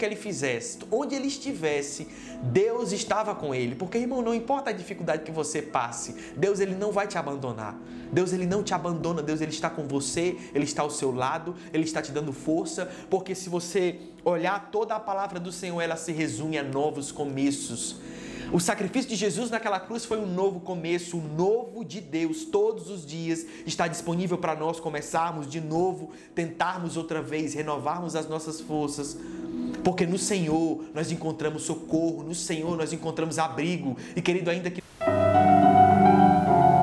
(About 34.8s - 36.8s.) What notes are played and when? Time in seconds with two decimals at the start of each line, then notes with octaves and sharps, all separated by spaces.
35.01 E5
35.06 G2 D#5
35.20 E5
35.34 D3 G3 F#5
35.49 F5
35.63 G2 F#5
35.77 F#5
35.90 D3 G3 F#5
36.05 G5
36.19 F2 F#5
36.33 F#5
36.47 C#3 F3 F5
36.62 F#5